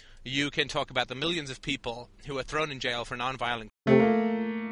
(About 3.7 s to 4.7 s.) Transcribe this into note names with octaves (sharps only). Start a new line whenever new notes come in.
C3 A3
A#3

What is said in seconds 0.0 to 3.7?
You can talk about the millions of people who are thrown in jail for nonviolent